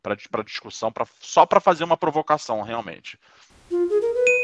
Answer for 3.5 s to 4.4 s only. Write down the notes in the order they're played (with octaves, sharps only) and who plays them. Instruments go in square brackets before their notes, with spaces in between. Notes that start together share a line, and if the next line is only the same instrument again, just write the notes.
[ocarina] F4
G#4
A#4
B4
[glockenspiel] D#7